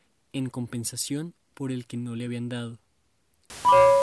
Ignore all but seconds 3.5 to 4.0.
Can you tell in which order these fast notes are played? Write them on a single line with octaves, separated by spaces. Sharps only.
B5 D6 C#5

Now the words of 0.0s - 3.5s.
en compensación por el que no le habían dado.